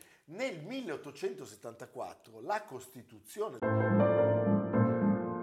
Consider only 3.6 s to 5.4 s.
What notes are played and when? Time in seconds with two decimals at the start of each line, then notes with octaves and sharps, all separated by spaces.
3.62 A2 A4 C5
3.80 A4 C5
3.90 F3
3.99 A#4 D5
4.18 A2 A#4 D5
4.46 F3
4.73 A#2 A4 C5
5.01 F3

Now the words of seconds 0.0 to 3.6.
Sì. Nel 1874 la Costituzione